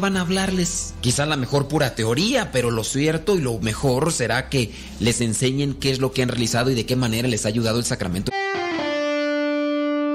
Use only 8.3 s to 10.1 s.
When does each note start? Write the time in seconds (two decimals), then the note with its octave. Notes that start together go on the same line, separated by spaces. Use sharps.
8.31 G4
8.55 F4
8.71 E4
8.79 D4